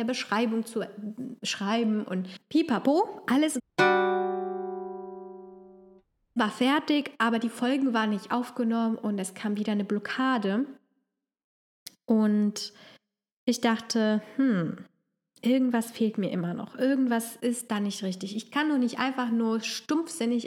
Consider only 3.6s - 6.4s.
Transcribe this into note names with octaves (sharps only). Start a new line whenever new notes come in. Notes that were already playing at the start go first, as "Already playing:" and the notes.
G3 F#4 D5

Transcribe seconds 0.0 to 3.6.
der Beschreibung zu äh, schreiben und pipapo. Alles